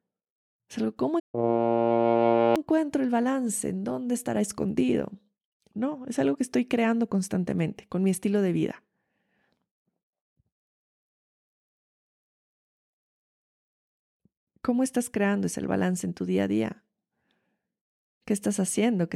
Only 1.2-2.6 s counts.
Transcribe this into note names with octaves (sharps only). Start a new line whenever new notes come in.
A#2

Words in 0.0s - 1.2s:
¿cómo